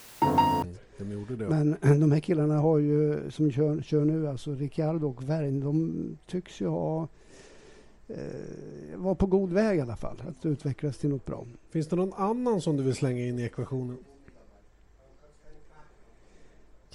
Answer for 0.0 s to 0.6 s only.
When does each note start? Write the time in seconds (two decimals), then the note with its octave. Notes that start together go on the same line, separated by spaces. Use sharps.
0.22 G1 F2 D3 A#5
0.38 A#5